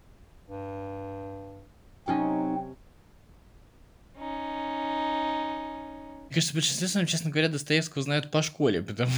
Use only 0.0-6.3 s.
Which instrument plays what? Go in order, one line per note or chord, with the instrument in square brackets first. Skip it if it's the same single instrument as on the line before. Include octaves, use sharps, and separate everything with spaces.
[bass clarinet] G2
[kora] C3 C#4 D#5 [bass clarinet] F#3 [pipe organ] C4 [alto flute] D#4
[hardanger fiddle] C#4 D#4